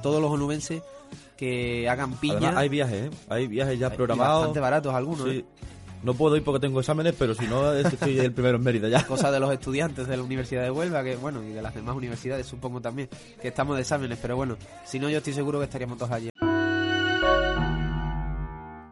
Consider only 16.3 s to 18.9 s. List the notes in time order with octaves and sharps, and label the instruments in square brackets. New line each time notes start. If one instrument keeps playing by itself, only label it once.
[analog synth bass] G2 [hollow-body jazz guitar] E4 [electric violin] F#4 F#6
[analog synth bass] G1 [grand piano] C#5 D#5 C#6
[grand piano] D#2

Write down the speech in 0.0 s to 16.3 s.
todos los onubenses que hagan piña. Además, hay viajes, ¿eh? Hay viajes ya programados. bastante baratos algunos, Sí. ¿eh? No puedo ir porque tengo exámenes, pero si no, es que estoy el primero en Mérida ya. cosa de los estudiantes de la Universidad de Huelva, que bueno, y de las demás universidades supongo también, que estamos de exámenes, pero bueno, si no yo estoy seguro que estaríamos todos allí